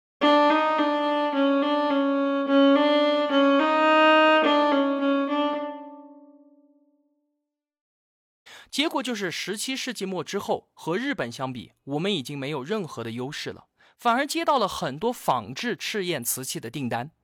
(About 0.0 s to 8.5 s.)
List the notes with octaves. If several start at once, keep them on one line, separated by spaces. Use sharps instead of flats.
D4
D#4
D4
C#4
D4
C#4
C#4
D4
C#4
D#4
D4
C#4
C#4
D4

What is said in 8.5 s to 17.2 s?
结果就是十七世纪末之后，和日本相比，我们已经没有任何的优势了，反而接到了很多仿制赤焰瓷器的订单。